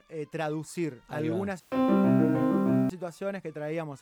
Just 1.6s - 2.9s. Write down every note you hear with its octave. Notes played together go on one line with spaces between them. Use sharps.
C4
G3
C3
D#3
C4
G3
C3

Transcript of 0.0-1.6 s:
eh, traducir Ahí va. algunas